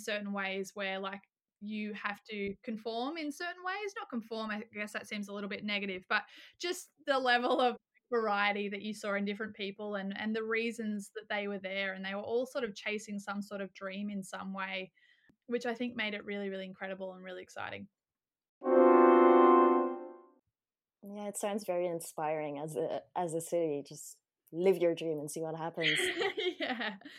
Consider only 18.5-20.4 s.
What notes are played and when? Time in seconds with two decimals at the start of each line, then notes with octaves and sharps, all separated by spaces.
18.64 B3 C4 D4 F4 F#4 C5